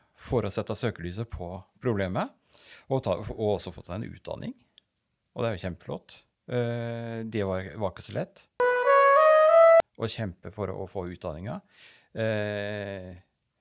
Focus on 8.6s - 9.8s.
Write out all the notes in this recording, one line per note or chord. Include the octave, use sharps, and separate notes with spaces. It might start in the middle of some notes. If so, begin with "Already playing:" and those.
Already playing: B4
C#5
D#5
E5